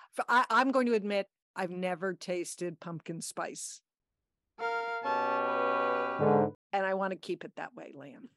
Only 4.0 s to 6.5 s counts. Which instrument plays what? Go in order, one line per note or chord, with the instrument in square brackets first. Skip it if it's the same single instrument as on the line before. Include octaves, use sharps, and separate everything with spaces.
[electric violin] A#4 F5
[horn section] B2 C#4 G4 [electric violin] A5
[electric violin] B4
[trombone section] G#2 D3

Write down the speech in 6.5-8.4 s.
and I want to keep it that way, Lian.